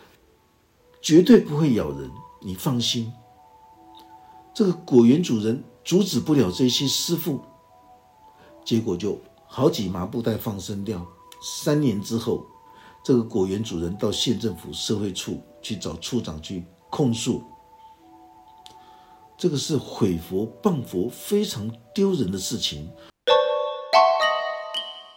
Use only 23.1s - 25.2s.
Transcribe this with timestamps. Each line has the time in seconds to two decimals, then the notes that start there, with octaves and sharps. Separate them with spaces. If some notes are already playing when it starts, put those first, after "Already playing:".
23.27 B4 C5 D5 A5 C#6
23.93 E5 F#5 A5 C6 C#6
24.20 D#5 D#6 A#6 F#7
24.74 F#7 G7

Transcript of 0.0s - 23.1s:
绝对不会咬人。你放心。”这个果园主人阻止不了这些师傅，结果就好几麻布袋放生掉。三年之后，这个果园主人到县政府社会处去找处长去控诉。这个是毁佛谤佛，非常丢人的事情。